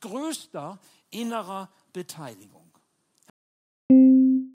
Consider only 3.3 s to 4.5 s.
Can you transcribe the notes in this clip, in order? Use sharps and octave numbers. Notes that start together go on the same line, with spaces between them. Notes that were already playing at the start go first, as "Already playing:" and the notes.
C4